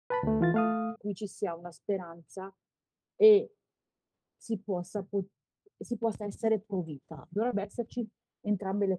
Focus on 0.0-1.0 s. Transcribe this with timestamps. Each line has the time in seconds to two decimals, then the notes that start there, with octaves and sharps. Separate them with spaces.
0.10 B4 A5 B5
0.23 D2 A3
0.41 E3 F4 A6
0.54 A3 F5 D#6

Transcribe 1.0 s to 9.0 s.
cui ci sia una speranza e si possa, po- si possa essere provvita. Dovrebbe esserci entrambe le